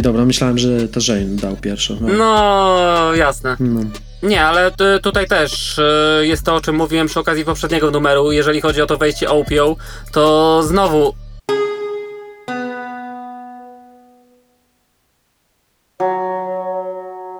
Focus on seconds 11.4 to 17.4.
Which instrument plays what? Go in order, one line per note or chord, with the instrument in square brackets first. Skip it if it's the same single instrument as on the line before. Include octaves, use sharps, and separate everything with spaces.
[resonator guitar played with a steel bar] G#4
B3
[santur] F#3 [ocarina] C#5